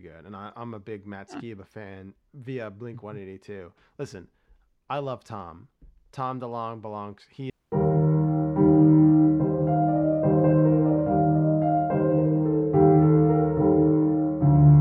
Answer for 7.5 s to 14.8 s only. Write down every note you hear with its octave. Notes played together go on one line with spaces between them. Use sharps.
D#2 D#3 G3 A#4
D#2 D#3 G3
D#2 D#3 G3 C5
F5
D5
D#5
D#2 D#3 G3 C5
C5
A#4
D5
D#2 D#3 G3 F5
D#5
F5
D#2 D#3 G3 C5
A#4
A4
D#2 D#3 G3 G4
A4
A#4
D#2 D#3 G3 A4
D2 D3 F3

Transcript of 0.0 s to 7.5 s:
good, and I, I'm a big Matt Skiba fan via Blink 182. Listen, I love Tom. Tom DeLonge belongs. He